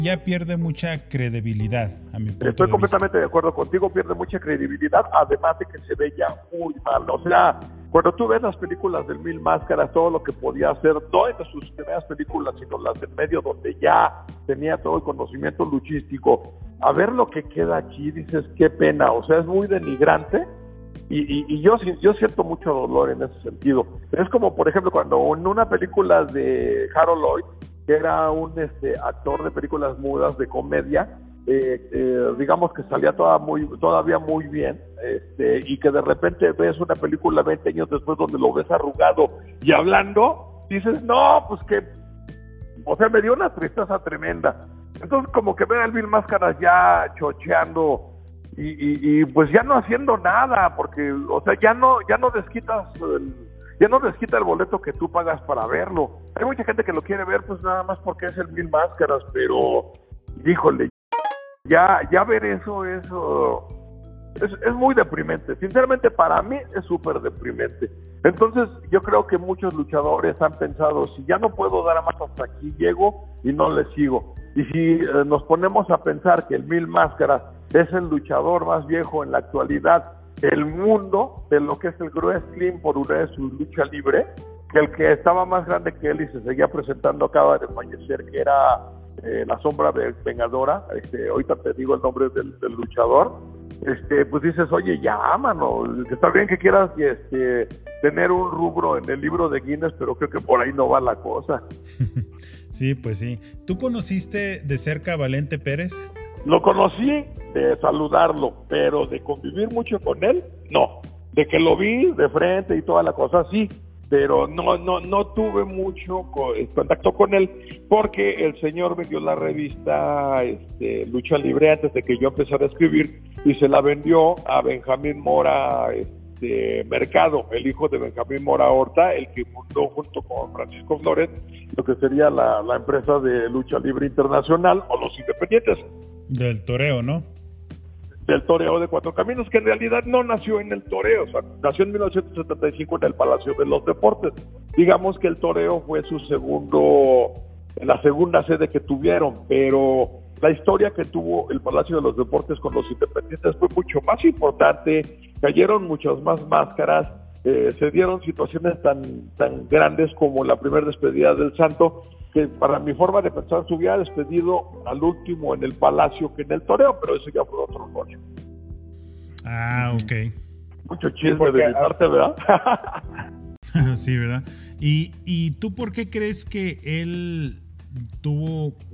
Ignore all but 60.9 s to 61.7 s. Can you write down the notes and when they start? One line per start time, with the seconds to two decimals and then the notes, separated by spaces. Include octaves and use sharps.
61.12 A#4
61.18 D#5
61.25 G#5
61.31 C#5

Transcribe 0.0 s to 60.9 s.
ya pierde mucha credibilidad, a mi punto Estoy completamente de acuerdo contigo, pierde mucha credibilidad, además de que se ve ya muy mal, o sea cuando tú ves las películas del Mil Máscaras, todo lo que podía hacer, no en sus primeras películas, sino las del medio, donde ya tenía todo el conocimiento luchístico, a ver lo que queda aquí, dices, qué pena, o sea, es muy denigrante. Y, yo, yo siento mucho dolor en ese sentido. Es como, por ejemplo, cuando en una película de Harold Lloyd, que era un este, actor de películas mudas de comedia, eh, eh, digamos que salía toda muy, todavía muy bien, este, y que de repente ves una película 20 años después donde lo ves arrugado y hablando, dices, no, pues que, o sea, me dio una tristeza tremenda. Entonces, como que ver al Bill Máscaras ya chocheando y, y, pues ya no haciendo nada, porque, o sea, ya no, ya no desquitas el, ya no desquita el boleto que tú pagas para verlo. Hay mucha gente que lo quiere ver, pues nada más porque es el Mil Máscaras, pero híjole,